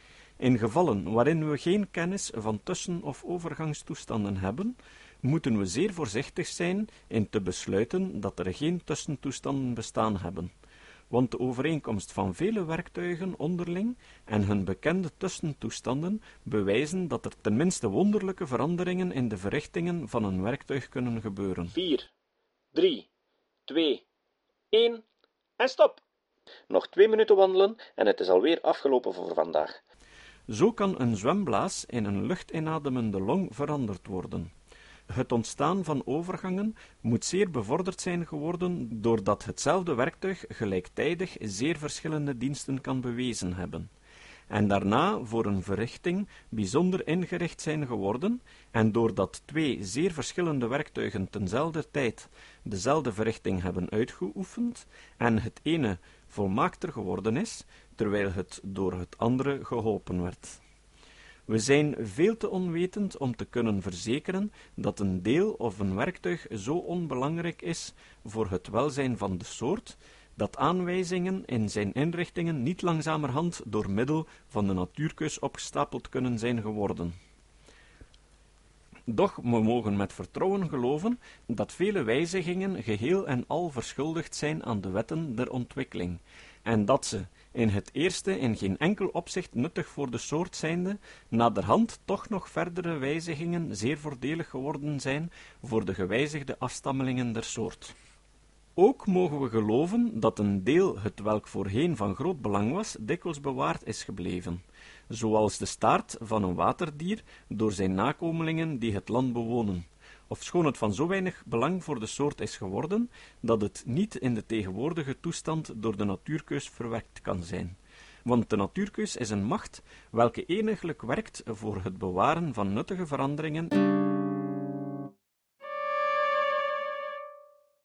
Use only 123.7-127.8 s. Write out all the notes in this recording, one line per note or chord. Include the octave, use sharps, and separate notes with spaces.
C#3 G3 D4
C#5 D5